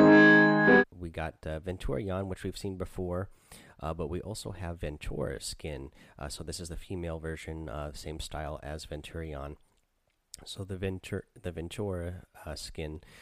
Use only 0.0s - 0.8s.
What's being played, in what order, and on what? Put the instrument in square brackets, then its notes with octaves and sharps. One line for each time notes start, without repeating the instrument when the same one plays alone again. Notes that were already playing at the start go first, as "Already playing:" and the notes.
Already playing: [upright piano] D#3 G#3 C4 D#4 [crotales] G#6
[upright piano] G3 B3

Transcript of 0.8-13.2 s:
We got uh, Venturion, which we've seen before, uh, but we also have Ventura skin. Uh, so this is the female version, same style as Venturion. So the Ventura, the Ventura skin